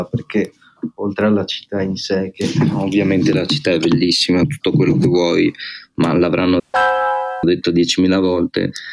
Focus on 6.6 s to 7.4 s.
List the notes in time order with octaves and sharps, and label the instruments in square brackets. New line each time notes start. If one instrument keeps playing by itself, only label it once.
[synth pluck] C5 F#5 G#5 B5 E6 G6